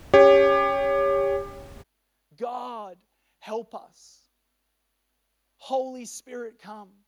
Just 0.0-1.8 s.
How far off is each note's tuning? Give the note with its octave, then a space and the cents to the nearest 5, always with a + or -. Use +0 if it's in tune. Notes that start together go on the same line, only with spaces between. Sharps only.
C#4 +0 G4 +25 C#5 +10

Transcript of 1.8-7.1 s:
God, help us. Holy Spirit, come.